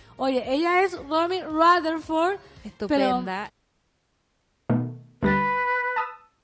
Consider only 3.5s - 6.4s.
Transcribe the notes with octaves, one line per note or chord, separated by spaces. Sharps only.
B2 D#3 A3
D2 G3 B4 A6
A5 D#6 E6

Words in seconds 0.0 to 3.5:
Oye, ella es Romy Rutherford. Estupenda.